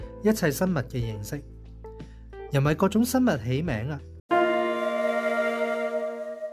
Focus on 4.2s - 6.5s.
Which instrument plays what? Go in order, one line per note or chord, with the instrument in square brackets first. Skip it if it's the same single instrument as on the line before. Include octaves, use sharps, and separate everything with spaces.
[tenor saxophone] A#3 [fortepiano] F4 [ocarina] D#5